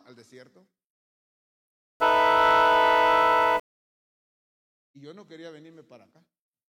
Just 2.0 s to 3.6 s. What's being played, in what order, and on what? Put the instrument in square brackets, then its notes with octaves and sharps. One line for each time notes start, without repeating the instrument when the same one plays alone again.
[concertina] D#4 A4 B4 E5